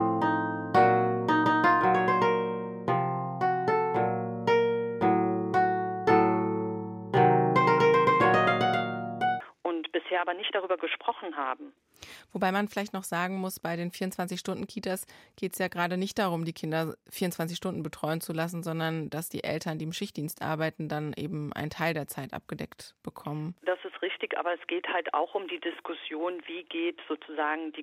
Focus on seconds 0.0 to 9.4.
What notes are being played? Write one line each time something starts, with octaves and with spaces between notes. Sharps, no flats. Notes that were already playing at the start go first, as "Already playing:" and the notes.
Already playing: A2 F3 C4
D#4
A#2 F#3 F#4
D#4
D#4
F4
A#2 F#3
C#5
C5
A#4
C3 F3
F#4
A4
A#2 F#3
A#4
A2 F#3
F#4
A2 F#3 A4
C3 D#3 F#3
C5
A#4
A#4
C5
C5
A#2 F#3 C#5
D#5
F5
F#5
F5
F#5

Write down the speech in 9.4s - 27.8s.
und bisher aber nicht darüber gesprochen haben. Wobei man vielleicht noch sagen muss, bei den 24-Stunden-Kitas geht es ja gerade nicht darum, die Kinder 24 Stunden betreuen zu lassen, sondern dass die Eltern, die im Schichtdienst arbeiten, dann eben einen Teil der Zeit abgedeckt bekommen. Das ist richtig, aber es geht halt auch um die Diskussion, wie geht sozusagen die